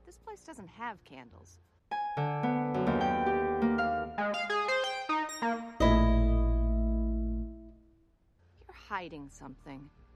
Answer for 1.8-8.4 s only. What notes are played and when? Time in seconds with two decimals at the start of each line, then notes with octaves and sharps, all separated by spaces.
1.91 G#5
2.17 D3
2.43 B3
2.74 F#2
2.87 D#2
3.01 G5
3.26 G4
3.62 A#3
3.78 F5
4.18 G#3
4.34 F5
4.49 G#4
4.68 C5
4.84 G5
5.09 D#4
5.29 A#6
5.42 A#3
5.80 A1 A#2 A3 E4 D#5